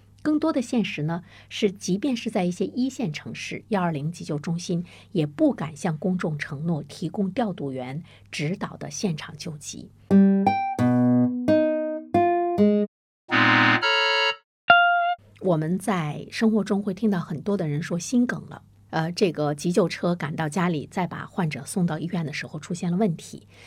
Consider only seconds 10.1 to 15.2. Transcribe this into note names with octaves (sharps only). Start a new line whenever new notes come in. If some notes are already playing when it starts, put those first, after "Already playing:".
G3
G5
B2
D#4
F4
G#3
A#2 G#3 B3 C4 D#4
A4 C#5 A#5 B5 F6
F5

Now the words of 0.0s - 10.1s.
更多的现实呢，是即便是在一些一线城市，幺二零急救中心也不敢向公众承诺提供调度员指导的现场救急。